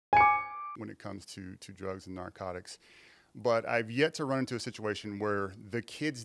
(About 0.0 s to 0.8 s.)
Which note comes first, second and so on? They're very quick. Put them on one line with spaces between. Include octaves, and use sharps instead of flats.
G#5 C#7 D6